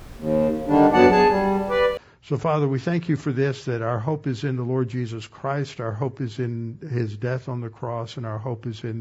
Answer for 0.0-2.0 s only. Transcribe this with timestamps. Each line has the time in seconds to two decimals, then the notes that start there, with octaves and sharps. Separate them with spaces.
0.17 D#2
0.67 D3 D#3 G3 D4
0.93 G2 F#3 B3 D5 F#5 A5
1.11 G#4 A5
1.29 G3
1.70 B4 D5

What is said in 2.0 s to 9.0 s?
So Father, we thank you for this, that our hope is in the Lord Jesus Christ, our hope is in his death on the cross, and our hope is in